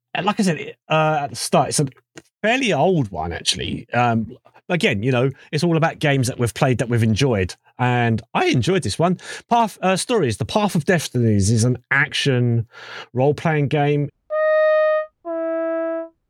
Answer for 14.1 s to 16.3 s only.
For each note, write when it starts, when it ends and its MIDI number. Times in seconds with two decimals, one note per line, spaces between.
14.32 15.02 75
15.27 16.04 64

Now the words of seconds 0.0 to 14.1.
like I said uh, at the start, it's a fairly old one actually. Um, again, you know, it's all about games that we've played that we've enjoyed, and I enjoyed this one. Path uh, Stories: The Path of Destinies is an action role-playing game.